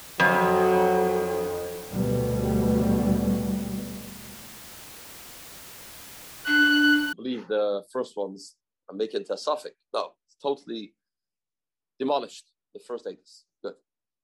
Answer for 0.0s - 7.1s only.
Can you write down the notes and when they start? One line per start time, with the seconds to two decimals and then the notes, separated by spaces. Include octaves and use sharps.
0.20 F2 F#3
1.92 D2 B2 G3
6.47 D4 F#6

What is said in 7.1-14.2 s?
believe the first ones and make it into a suffix. No, it's totally demolished. The first eights. Good.